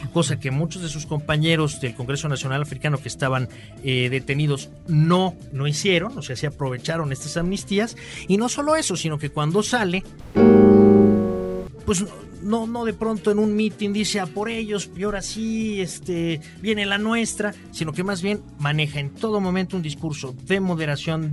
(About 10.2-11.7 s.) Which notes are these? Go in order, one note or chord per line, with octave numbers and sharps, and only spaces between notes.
G#2 F#3 A#3 G4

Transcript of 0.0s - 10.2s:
cosa que muchos de sus compañeros del Congreso Nacional Africano que estaban eh, detenidos no, no hicieron, o sea, se aprovecharon estas amnistías. Y no solo eso, sino que cuando sale,